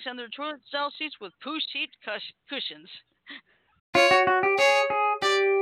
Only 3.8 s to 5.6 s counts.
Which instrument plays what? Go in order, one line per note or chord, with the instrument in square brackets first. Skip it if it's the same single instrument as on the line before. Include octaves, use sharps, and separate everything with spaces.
[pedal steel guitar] F4 [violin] C#5
[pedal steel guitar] F#4
F#4
G4
[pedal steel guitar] G#4 [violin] C#5
[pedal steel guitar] G#4
[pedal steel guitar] G4 [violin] D5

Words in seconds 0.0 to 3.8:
on their toilet-style seats with poo-shaped cush- cushions.